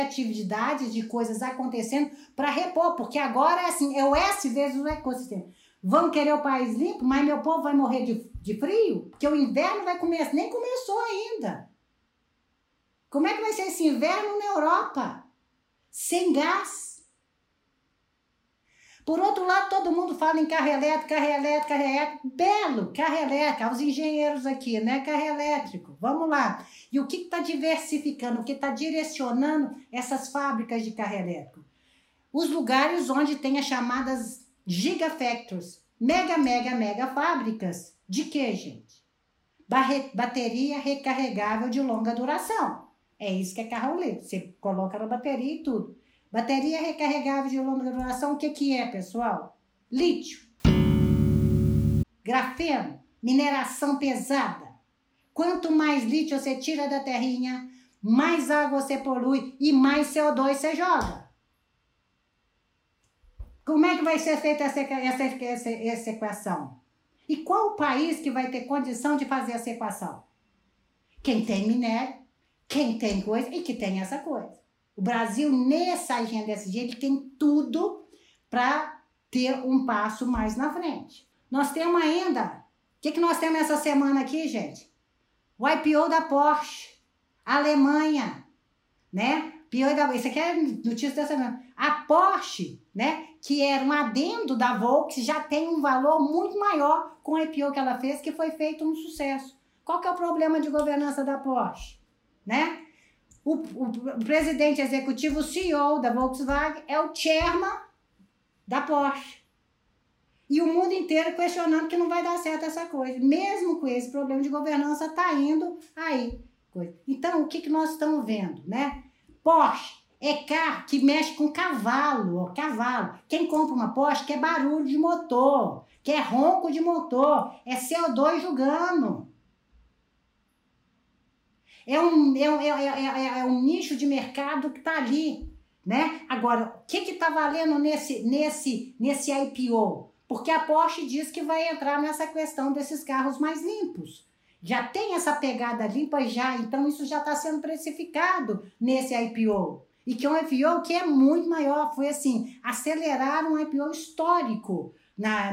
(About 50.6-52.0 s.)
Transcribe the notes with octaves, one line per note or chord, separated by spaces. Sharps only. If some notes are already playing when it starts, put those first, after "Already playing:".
G#1 D2 F#3